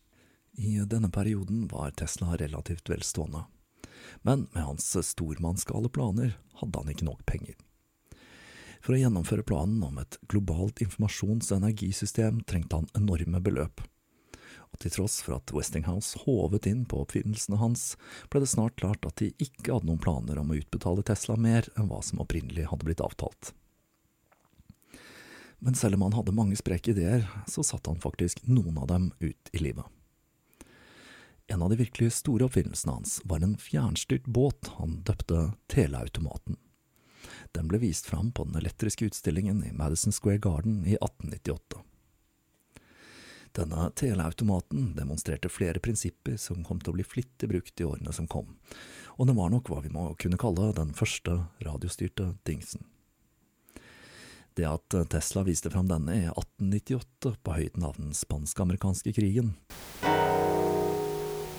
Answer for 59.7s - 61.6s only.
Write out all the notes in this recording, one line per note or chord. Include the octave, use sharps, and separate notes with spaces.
F#2 D#3 F#3 G#4 B4